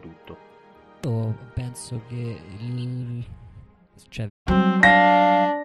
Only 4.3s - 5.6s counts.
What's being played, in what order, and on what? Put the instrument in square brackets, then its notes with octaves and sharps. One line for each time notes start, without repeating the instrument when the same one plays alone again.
[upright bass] F#3 G3 [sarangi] C4
[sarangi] D4 [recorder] F5 [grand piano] A#6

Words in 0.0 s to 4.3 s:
tutto. Io penso che il, cioè